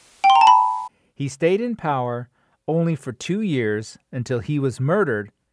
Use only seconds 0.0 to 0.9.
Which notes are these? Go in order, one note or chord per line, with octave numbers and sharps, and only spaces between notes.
G5
C6
A#5
A5
B5